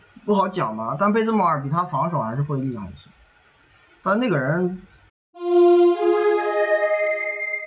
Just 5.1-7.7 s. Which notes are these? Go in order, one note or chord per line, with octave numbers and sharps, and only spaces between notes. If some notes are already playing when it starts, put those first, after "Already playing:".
F4
G#4
D#5
C7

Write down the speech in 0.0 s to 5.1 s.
不好讲吧，但贝兹莫尔比他防守还是会厉害一些，但那个人。